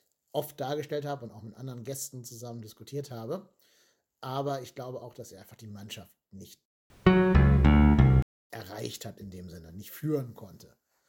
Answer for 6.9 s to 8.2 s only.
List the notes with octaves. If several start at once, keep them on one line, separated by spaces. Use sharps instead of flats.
F#3
C#2
D2
C2